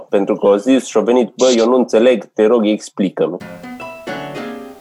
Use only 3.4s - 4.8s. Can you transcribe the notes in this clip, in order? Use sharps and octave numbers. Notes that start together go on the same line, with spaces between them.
F2 G#2
B3
E5 B5
D3 E3 F#3 C#4 D4 F#4
A#3 C4 D4 G4 G#4 D#5